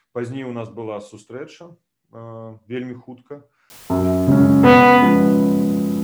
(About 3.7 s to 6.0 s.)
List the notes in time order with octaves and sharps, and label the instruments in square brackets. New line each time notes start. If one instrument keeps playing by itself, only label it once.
[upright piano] F#2
C#3 G#3 C#4
[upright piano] C#3 [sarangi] B3
[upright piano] F3 G#3 C#4